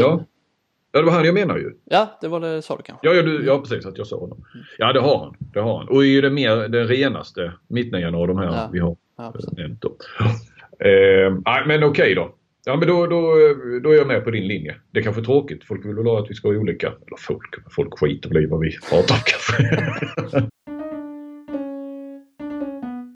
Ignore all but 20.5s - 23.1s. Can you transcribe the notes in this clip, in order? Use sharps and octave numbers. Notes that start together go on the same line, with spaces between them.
D4
D#4
D4
D4
C#4
D4
D4
C#4
B3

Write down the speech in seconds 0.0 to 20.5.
Ja. Ja, det var han jag menar ju. Ja, det var det sa du kanske? Ja, ja, du, ja precis att jag sa honom. Ja, det har han. Det har han. Och är ju det mer den renaste mittnian av de här Ja. vi har Ja, precis. nämnt då. Eh, men okej då. Ja, men då, då, då är jag med på din linje. Det är kanske är tråkigt. Folk vill väl ha att vi ska vara olika. Eller folk, folk skiter väl i vad vi pratar om kanske.